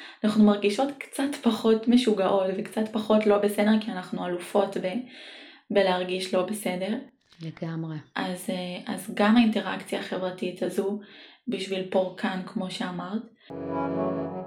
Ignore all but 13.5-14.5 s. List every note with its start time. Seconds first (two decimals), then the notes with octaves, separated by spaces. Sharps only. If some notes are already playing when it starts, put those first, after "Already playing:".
Already playing: F#2 C#3 E3
13.69 C#4 E4
13.87 G#3
13.92 F#3 A3
14.16 F#3
14.29 F#3